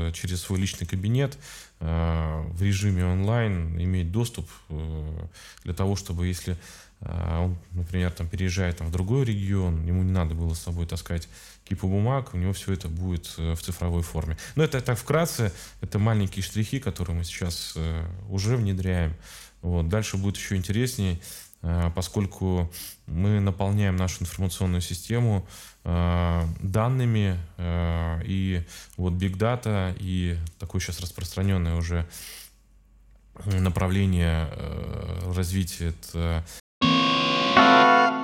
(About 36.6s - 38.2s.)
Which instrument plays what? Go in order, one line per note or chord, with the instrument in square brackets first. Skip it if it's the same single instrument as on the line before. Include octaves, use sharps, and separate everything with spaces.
[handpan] E3 A#3 C4 [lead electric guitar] F4 C#5
[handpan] A3 C4 E5 [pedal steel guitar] F#4 A4 B4 [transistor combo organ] F5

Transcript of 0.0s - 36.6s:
через свой личный кабинет в режиме онлайн иметь доступ для того, чтобы если он, например, там, переезжает там, в другой регион, ему не надо было с собой таскать кипу бумаг, у него все это будет э, в цифровой форме. Но это так вкратце, это маленькие штрихи, которые мы сейчас э, уже внедряем. Вот. Дальше будет еще интереснее, э, поскольку мы наполняем нашу информационную систему данными и вот Big Data и такое сейчас распространенное уже направление развития это